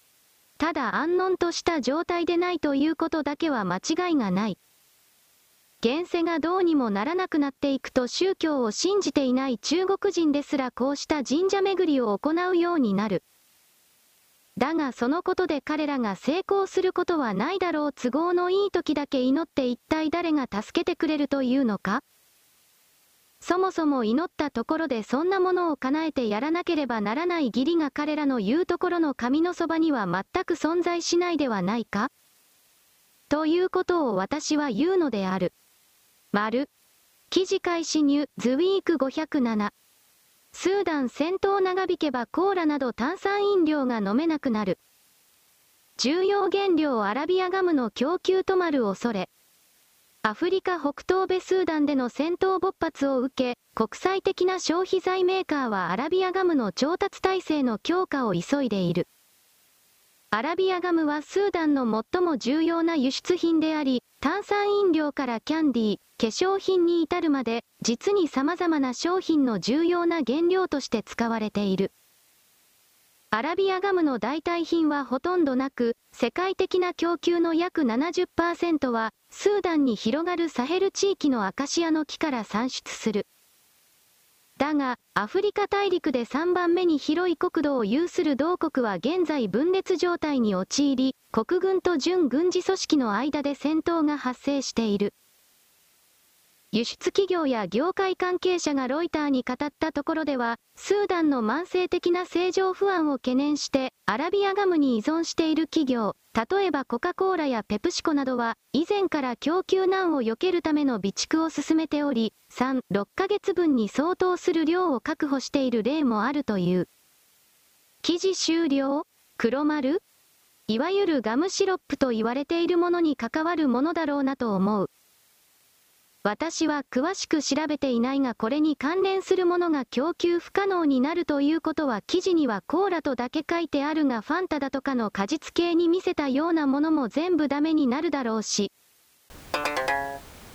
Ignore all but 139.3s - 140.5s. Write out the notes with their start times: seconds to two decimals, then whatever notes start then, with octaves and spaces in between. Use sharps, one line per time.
139.54 D3
139.65 D3
139.77 C3
139.88 C#3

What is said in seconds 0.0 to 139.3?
ただ安穏とした状態でないということだけは間違いがない。現世がどうにもならなくなっていくと宗教を信じていない中国人ですらこうした神社巡りを行うようになる。だがそのことで彼らが成功することはないだろう都合のいい時だけ祈って一体誰が助けてくれるというのかそもそも祈ったところでそんなものを叶えてやらなければならない義理が彼らの言うところの神のそばには全く存在しないではないかということを私は言うのである。丸。記事開始入、ズウィーク507。スーダン戦闘長引けばコーラなど炭酸飲料が飲めなくなる。重要原料アラビアガムの供給止まる恐れ。アフリカ北東部スーダンでの戦闘勃発を受け、国際的な消費財メーカーはアラビアガムの調達体制の強化を急いでいる。アラビアガムはスーダンの最も重要な輸出品であり、炭酸飲料からキャンディー、化粧品に至るまで、実に様々な商品の重要な原料として使われている。アラビアガムの代替品はほとんどなく、世界的な供給の約70%は、スーダンに広がるサヘル地域のアカシアの木から産出する。だが、アフリカ大陸で3番目に広い国土を有する同国は現在分裂状態に陥り、国軍と準軍事組織の間で戦闘が発生している。輸出企業や業界関係者がロイターに語ったところでは、スーダンの慢性的な正常不安を懸念して、アラビアガムに依存している企業、例えばコカ・コーラやペプシコなどは、以前から供給難を避けるための備蓄を進めており、3、6ヶ月分に相当する量を確保している例もあるという。記事終了？黒丸？いわゆるガムシロップと言われているものに関わるものだろうなと思う。私は詳しく調べていないがこれに関連するものが供給不可能になるということは記事にはコーラとだけ書いてあるがファンタだとかの果実系に見せたようなものも全部ダメになるだろうし。